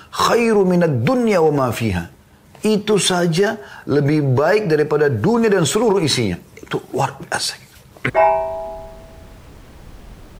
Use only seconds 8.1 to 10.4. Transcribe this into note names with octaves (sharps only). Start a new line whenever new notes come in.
G4 C#5 E5 G#5 A#5 B5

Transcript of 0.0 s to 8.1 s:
Khairu minat dunya wa ma fiha. Itu saja lebih baik daripada dunia dan seluruh isinya. Itu luar biasa.